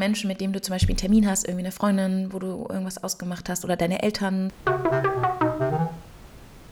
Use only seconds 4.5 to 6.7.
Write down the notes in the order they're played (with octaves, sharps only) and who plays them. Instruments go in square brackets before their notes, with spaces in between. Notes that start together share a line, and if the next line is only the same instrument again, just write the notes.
[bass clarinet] C3 [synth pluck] F#4
[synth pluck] E4
[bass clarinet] C3
[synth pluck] G4
[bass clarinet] B2
[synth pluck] F#4
[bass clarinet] B2 [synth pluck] D#4
[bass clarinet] C3
D#3
E3